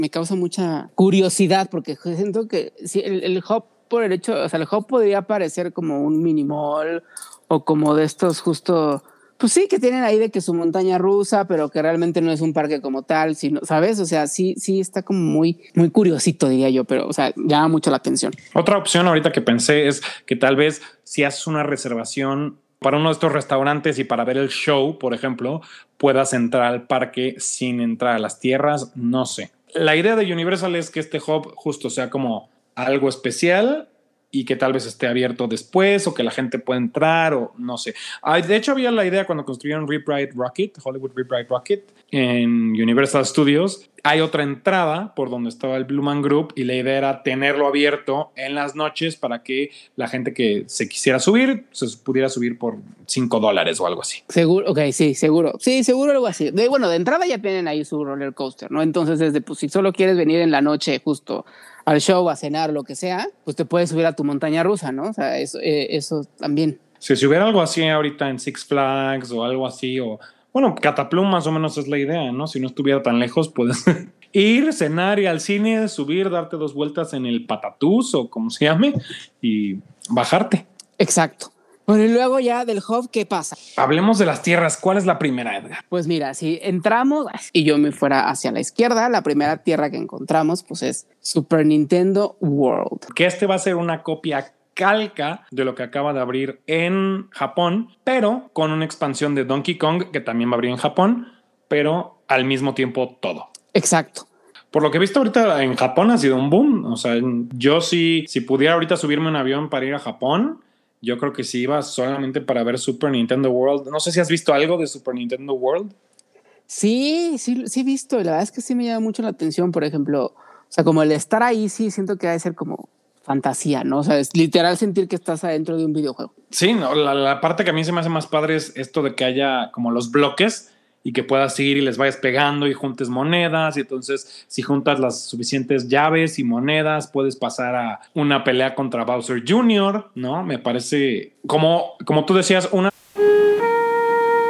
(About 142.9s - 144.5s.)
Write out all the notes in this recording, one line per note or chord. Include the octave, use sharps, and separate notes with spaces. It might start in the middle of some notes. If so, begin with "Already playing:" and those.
G#4
A#4